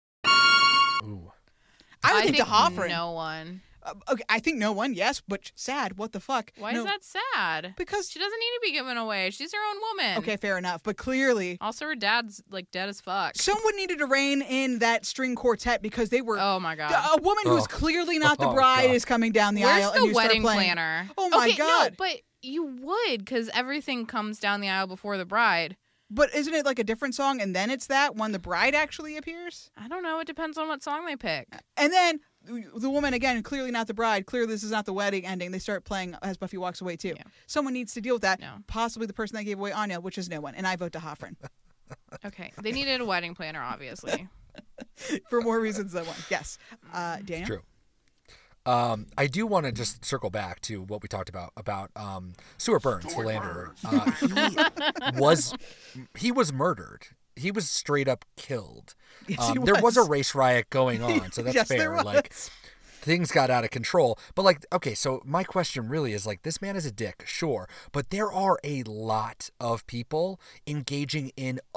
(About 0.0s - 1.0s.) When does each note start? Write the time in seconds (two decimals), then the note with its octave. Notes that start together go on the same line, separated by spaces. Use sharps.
0.25 C#6 F6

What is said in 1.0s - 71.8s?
Ooh. I would I think, think D'Hoffryn. no one. Uh, okay, I think no one. Yes, but sad. What the fuck? Why No- is that sad? Because she doesn't need to be given away. She's her own woman. Okay, fair enough. But clearly, Also, her dad's like dead as fuck. someone needed to rein in that string quartet because they were. Oh my god. A woman who's Oh. clearly not the Oh, bride God. is coming down the Where's aisle, the and you start wedding playing. planner? Oh my okay, God. No, but you would because everything comes down the aisle before the bride. But isn't it like a different song, and then it's that when the bride actually appears? I don't know. It depends on what song they pick. And then the woman again, clearly not the bride. Clearly, this is not the wedding ending. They start playing as Buffy walks away too. Someone needs to deal with that. Possibly the person that gave away Anya, which is no one. And I vote D'Hoffryn Okay, they needed a wedding planner, obviously. for more reasons than one. Yes, uh, Daniel. True. Um, I do want to just circle back to what we talked about about um, Stewart Burns, Philanderer. Uh, he was he was murdered. He was straight up killed. Yes, um, he there was a race riot going on, so that's Yes, fair. Like things got out of control. But like, okay, so my question really is like, this man is a dick, sure, but there are a lot of people engaging in